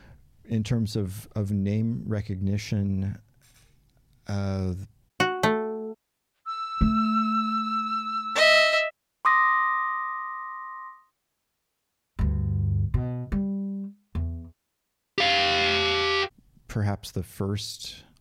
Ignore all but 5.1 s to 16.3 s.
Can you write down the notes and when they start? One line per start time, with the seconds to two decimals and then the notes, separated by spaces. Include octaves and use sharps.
5.20 F#4
5.43 A3
6.46 E6
6.81 A3
8.35 D#5 E5
9.25 C6 D6 D#6 A#6
12.19 D2 G2
12.94 B2
13.32 G3
14.15 E2
15.18 G4 F5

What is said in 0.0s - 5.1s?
in terms of, of name recognition, uh,